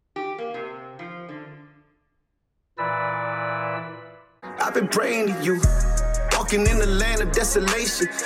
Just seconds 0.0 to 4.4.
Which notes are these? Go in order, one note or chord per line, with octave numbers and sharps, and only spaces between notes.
G4
A#3
C3
F3
D3
A#2 E3 E4 B4 D5 E6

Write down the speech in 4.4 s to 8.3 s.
I've been praying to you. Walking in the land of desolation,